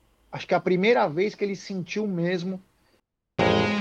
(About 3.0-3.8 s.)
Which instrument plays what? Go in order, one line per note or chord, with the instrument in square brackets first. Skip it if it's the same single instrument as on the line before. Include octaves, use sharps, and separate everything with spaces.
[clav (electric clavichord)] A1 F2 [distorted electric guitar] G#3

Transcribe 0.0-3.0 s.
Acho que é a primeira vez que ele sentiu mesmo